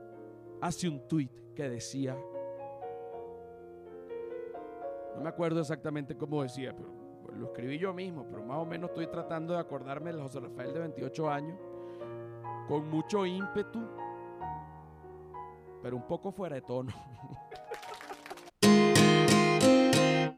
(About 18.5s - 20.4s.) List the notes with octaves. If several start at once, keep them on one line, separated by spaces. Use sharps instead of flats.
D#3 G#3 F4
D#3 G#3 F4
D#3 G#3 F4
D#3 C4 F4
D#3 C4 F4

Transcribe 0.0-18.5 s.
hace un tuit que decía, no me acuerdo exactamente cómo decía, pero lo escribí yo mismo, pero más o menos estoy tratando de acordarme de José Rafael de 28 años, con mucho ímpetu, pero un poco fuera de tono.